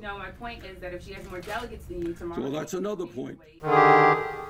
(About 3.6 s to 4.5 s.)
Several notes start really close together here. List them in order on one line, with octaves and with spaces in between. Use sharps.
D#3 D3 G#4 G4